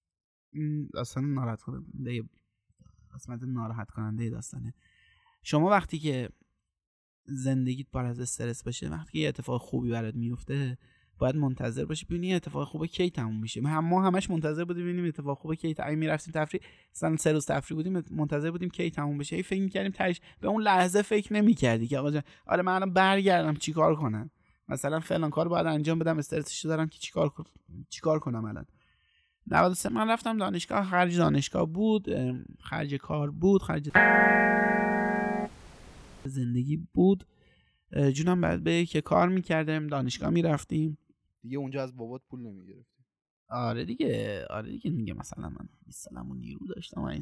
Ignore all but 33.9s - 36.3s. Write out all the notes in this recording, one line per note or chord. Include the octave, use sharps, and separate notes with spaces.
F#3 G#3 A#3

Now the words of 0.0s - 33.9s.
داستان ناراحت کننده قسمت ناراحت کننده داستانه. شما وقتی که زندگیت پر از استرس باشه وقتی که یه اتفاق خوبی برات میفته باید منتظر باشی. ببینی اتفاق خوبه کی تموم میشه؟ هم ما همش منتظر بودیم ببینیم اتفاق خوبه کی. تموم می‌رفتیم تفریح مثلا سه روز تفریح بودیم منتظر بودیم کی تموم بشه. هی فکر می‌کردیم تهش به اون لحظه فکر نمی‌کردی که آقا جان آره من الان برگردم چیکار کنم؟ مثلا فلان کار باید انجام بدم استرسش دارم که چیکار کن- چیکار کنم الان؟ 93 من رفتم دانشگاه خرج دانشگاه بود خرج کار بود خرج